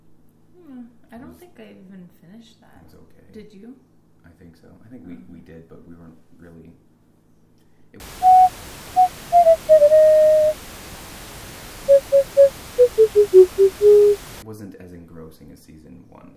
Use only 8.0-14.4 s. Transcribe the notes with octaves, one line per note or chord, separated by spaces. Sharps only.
F#5
F#5
F5
E5
D#5
D5
D#5
C#5
C#5
C#5
B4
A4
G#4
F#4
G4
G#4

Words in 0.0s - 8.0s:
Mm. I don't Was- think I even finished that. was okay. Did you? I think so. I think we, Mm. we did, but we weren't really. It